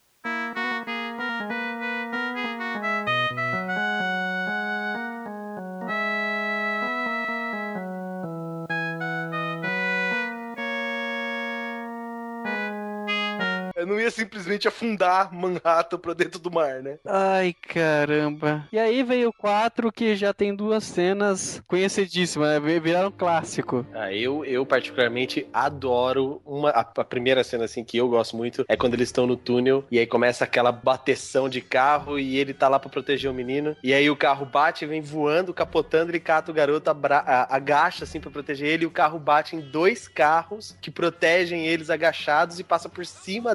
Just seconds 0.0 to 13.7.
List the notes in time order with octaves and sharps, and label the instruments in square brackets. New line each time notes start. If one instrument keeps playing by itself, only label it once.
[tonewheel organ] A#3 [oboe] E4
[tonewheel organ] A#3 [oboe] F#4
[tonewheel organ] B3
A#3
[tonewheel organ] A#3 [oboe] G#4
[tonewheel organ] B3 [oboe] A#4
[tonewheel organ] A#3
G#3
[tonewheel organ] A#3 [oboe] B4
[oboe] B4
[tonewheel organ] B3 [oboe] A#4
[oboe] G#4
[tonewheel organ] A#3
[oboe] F#4
[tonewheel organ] G#3
[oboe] E5
[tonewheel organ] B2 [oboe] D#5
[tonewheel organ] B2
[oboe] E5
[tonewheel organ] F#3
[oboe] F#5
[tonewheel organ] G#3
F#3
G#3
A#3
G#3
F#3
A#3
[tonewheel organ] G#3 [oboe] E5
[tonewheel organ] B3
A#3
A#3
G#3
F#3
E3
[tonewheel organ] E3 [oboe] G#5
[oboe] F#5
D#5
[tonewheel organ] F#3 [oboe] B4
[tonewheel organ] A#3
[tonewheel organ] A#3 [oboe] C#5
[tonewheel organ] G#3 [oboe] B4
[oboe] G#4
[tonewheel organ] F#3 [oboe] A#4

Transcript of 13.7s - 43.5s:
Eu não ia simplesmente afundar Manhattan pra dentro do mar, né? Ai, caramba. E aí veio o 4 que já tem duas cenas conhecidíssimas, né? Vi- viraram clássico. Ah, eu, eu particularmente adoro uma a, a primeira cena assim que eu gosto muito é quando eles estão no túnel e aí começa aquela bateção de carro carro e ele tá lá pra proteger o menino. E aí o carro bate, vem voando, capotando, ele cata o garoto, abra- a- agacha assim pra proteger ele. E o carro bate em dois carros que protegem eles agachados e passa por cima